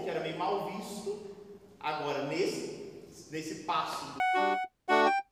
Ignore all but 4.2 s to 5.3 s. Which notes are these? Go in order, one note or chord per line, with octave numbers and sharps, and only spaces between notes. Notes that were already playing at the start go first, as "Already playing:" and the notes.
Already playing: F#5
G3 D4 F#4
A3 D4 F#4 F#5
G5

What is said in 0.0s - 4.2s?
que era meio mal visto, agora nesse, nesse passo